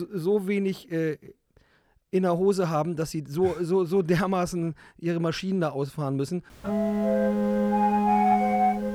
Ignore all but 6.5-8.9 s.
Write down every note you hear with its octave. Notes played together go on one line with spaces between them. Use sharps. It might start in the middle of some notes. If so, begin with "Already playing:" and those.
G#3 E5
C5
C5
G#5
F#5
C5
C5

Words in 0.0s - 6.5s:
so, so wenig äh, in der Hose haben, dass sie so, so, so dermaßen ihre Maschinen da ausfahren müssen.